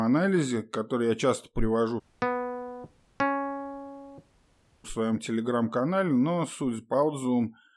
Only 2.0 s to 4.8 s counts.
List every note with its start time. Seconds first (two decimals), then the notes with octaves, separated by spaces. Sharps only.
2.22 B3
3.20 C#4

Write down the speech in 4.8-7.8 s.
в своем телеграм-канале, но, судя по отзывам,